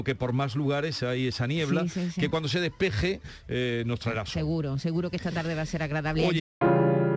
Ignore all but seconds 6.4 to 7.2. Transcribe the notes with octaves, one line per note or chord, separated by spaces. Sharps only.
C#3 E3 G3 F4